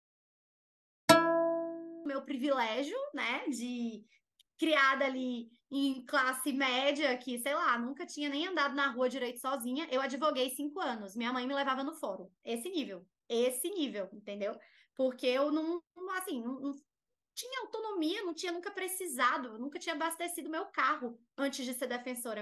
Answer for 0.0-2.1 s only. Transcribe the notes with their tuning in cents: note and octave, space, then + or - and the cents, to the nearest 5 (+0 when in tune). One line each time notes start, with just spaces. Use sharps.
E4 +15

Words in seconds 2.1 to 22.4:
meu privilégio, né, de criada ali em classe média, que, sei lá, nunca tinha nem andado na rua direito sozinha, eu advoguei cinco anos. Minha mãe me levava no fórum. Esse nível. Esse nível, entendeu? Porque eu não, assim, não tinha autonomia, não tinha nunca precisado, eu nunca tinha abastecido meu carro antes de ser defensora.